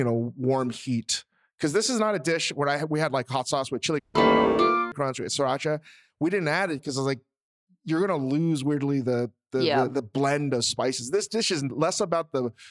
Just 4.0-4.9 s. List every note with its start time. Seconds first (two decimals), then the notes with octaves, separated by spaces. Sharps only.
4.15 A1 D#2 D#3 E3 G3 A3 A#3 B5
4.59 F4 D6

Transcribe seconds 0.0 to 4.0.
you know, warm heat. Because this is not a dish where I we had like hot sauce with chili